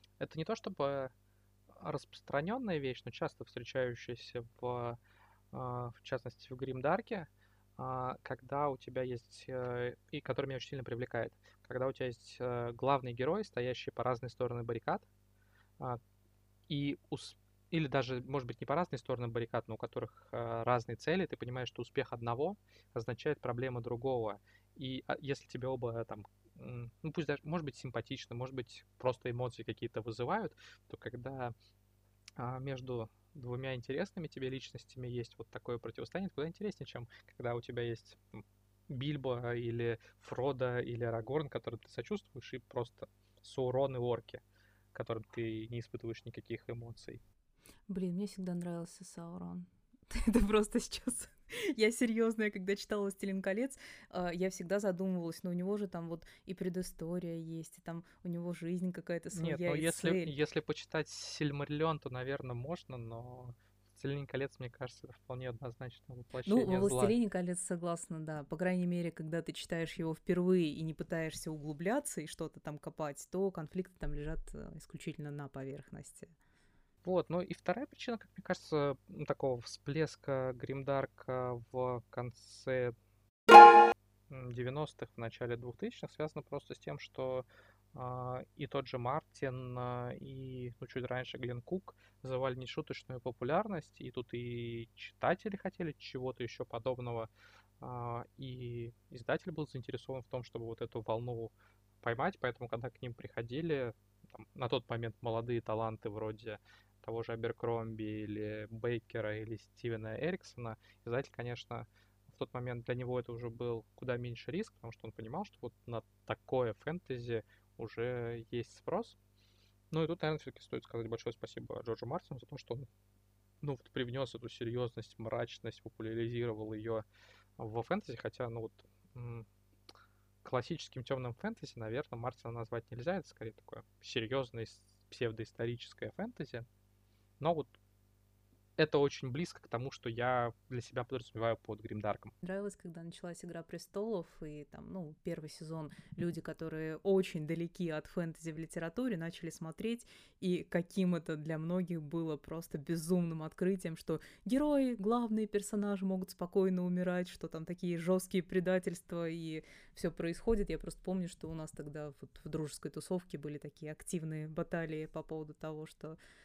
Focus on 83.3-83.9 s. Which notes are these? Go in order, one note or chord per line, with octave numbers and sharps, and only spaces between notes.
F4 A#4 G#5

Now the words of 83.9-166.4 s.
90-х, в начале 2000-х связана просто с тем, что а, и тот же Мартин, а, и ну, чуть раньше Глен Кук завали нешуточную популярность, и тут и читатели хотели чего-то еще подобного, а, и издатель был заинтересован в том, чтобы вот эту волну поймать, поэтому когда к ним приходили там, на тот момент молодые таланты вроде того же Аберкромби или Бейкера или Стивена Эриксона, издатель, конечно, в тот момент для него это уже был куда меньше риск, потому что он понимал, что вот на такое фэнтези уже есть спрос. Ну и тут, наверное, все-таки стоит сказать большое спасибо Джорджу Мартину за то, что он ну, вот привнес эту серьезность, мрачность, популяризировал ее во фэнтези, хотя, ну вот, классическим темным фэнтези, наверное, Мартина назвать нельзя, это скорее такое серьезное псевдоисторическое фэнтези. Но вот это очень близко к тому, что я для себя подразумеваю под Гримдарком. Нравилось, когда началась «Игра престолов», и там, ну, первый сезон люди, которые очень далеки от фэнтези в литературе, начали смотреть, и каким это для многих было просто безумным открытием, что герои, главные персонажи могут спокойно умирать, что там такие жесткие предательства, и все происходит. Я просто помню, что у нас тогда вот в дружеской тусовке были такие активные баталии по поводу того, что